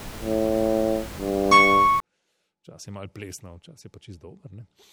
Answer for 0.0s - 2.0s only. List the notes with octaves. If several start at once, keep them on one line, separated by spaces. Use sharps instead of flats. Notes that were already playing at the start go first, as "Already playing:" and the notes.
A2
G2
C#6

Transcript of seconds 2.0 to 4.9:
Čas je mal plesno, čas je pač izdober.